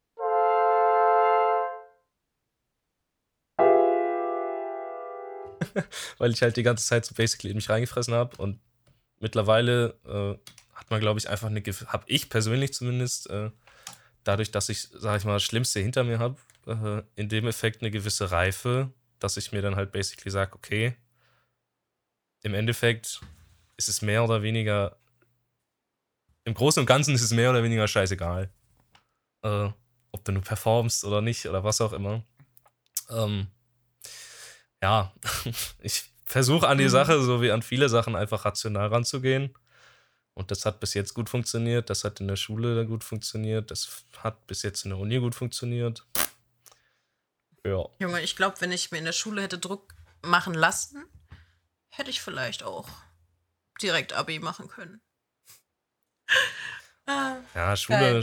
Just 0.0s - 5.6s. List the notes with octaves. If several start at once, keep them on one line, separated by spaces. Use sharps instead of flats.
A4 C5 F5
F4 G4 G#4 B4 E5 F5